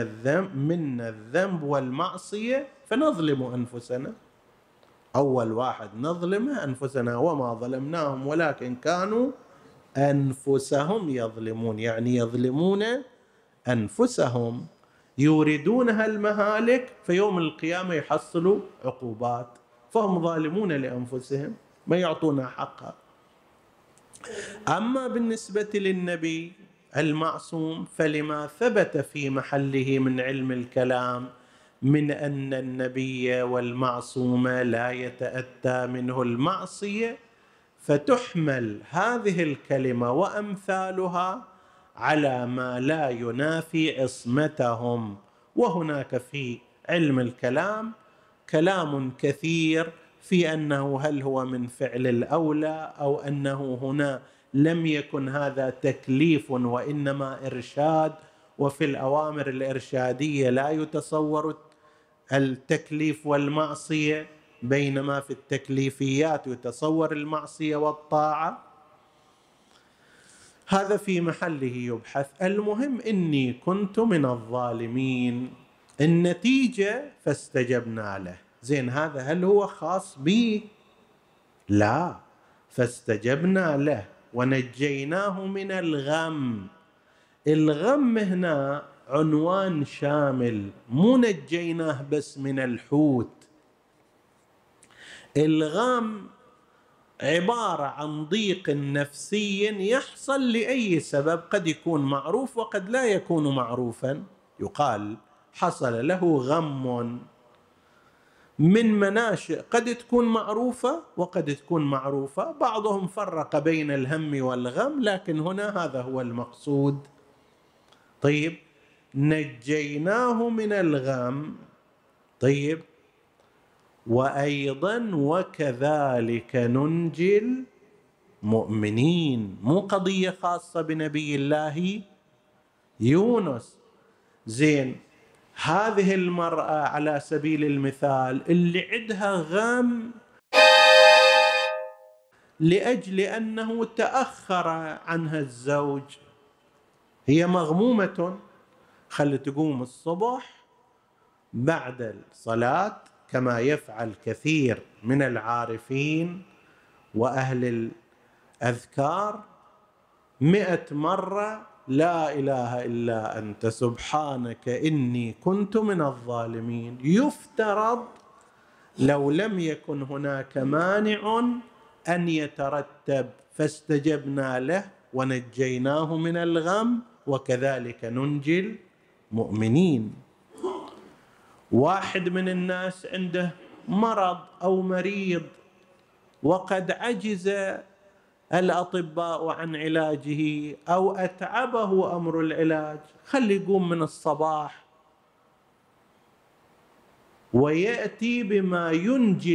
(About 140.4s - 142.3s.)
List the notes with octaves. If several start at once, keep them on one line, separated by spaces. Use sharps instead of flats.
C5 D#5 G#5 A5 D#6 G6